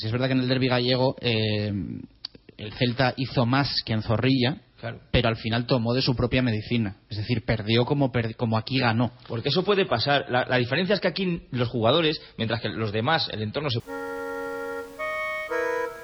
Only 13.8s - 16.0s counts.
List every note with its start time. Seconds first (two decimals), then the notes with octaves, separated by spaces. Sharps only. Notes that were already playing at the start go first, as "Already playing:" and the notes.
13.87 C#4 A#4
14.99 D#5 C#6
15.50 E4 A#4 B4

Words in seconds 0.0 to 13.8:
Si es verdad que en el derbi gallego eh, el Celta hizo más que en Zorrilla, Claro. pero al final tomó de su propia medicina. Es decir, perdió como, per- como aquí ganó. Porque eso puede pasar. La, la diferencia es que aquí los jugadores, mientras que los demás, el entorno se